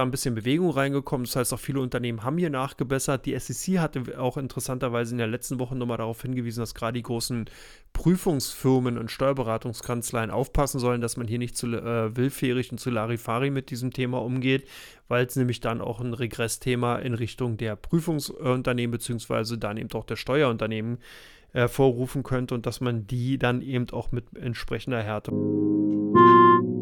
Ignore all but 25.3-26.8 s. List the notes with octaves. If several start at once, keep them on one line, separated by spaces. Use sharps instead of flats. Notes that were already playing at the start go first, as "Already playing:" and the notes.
Already playing: G#2 D#3 G3 B3
A#2 F#3 B3 F4